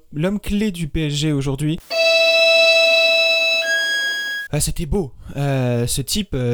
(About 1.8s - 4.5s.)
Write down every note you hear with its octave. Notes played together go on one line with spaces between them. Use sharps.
E5 E6
G#6